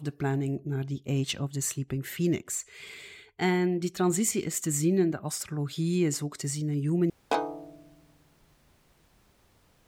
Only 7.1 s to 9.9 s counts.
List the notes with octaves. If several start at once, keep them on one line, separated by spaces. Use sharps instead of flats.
D3 E3 D#4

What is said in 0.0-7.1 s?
the planning naar die age of the sleeping phoenix. En die transitie is te zien in de astrologie, is ook te zien in human